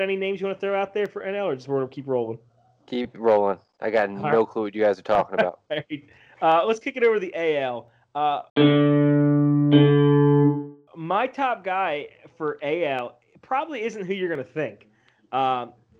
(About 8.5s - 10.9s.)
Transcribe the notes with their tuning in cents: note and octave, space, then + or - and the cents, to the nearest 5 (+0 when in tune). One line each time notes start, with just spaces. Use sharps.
D3 -15
D3 -30